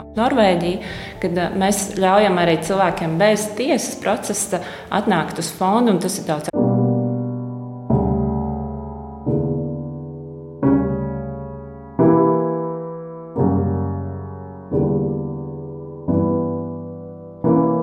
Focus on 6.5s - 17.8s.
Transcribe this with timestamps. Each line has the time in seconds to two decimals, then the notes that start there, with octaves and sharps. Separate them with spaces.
6.53 B2 G3 A#3 D4
7.90 D2 C#3 G3
9.26 E2 D3 A#3
10.62 D2 C#3 G3 C#4
11.99 E3 A#3 E4 G4
13.35 F#2 C#3 G3 A#3
14.71 E2 D3 G3 A#3
16.08 G2 E3 B3
17.44 E3 A#3 C#4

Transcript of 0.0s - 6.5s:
Norvēģija, kad mēs ļaujam arī cilvēkiem bez tiesas procesa atnākt uz fondu, un tas ir daudz